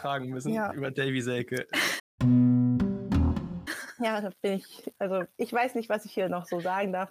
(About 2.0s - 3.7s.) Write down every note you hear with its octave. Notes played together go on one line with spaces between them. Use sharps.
B2
G3
D#1 C#4
F3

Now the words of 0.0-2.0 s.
ertragen müssen Ja. über Davy Selke.